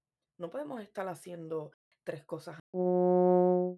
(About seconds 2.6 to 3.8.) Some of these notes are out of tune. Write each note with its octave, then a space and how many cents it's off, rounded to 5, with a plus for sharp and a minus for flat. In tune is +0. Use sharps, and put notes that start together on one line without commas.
F#3 -45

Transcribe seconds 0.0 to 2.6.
No podemos estar haciendo tres cosas